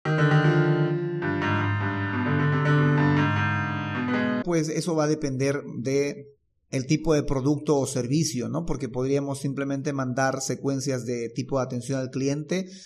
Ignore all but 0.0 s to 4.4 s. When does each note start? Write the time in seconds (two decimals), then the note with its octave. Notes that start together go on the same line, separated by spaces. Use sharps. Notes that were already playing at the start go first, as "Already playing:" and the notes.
0.05 D#3
0.18 D3
0.31 D#3
0.44 F3
1.22 G2
1.42 G#2
1.61 G#2
1.80 G2
2.13 B2
2.26 D3
2.39 D3
2.52 C3
2.65 D3
2.78 B2
2.97 G2
3.17 G#2
3.36 G#2
3.95 B2
4.08 B3
4.14 G#3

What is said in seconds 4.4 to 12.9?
Pues eso va a depender de el tipo de producto o servicio, ¿no? Porque podríamos simplemente mandar secuencias de tipo de atención al cliente,